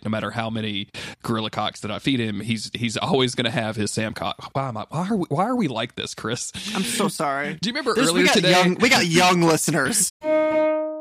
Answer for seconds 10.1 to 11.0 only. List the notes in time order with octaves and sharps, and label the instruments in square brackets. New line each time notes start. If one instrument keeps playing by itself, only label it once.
[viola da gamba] D#4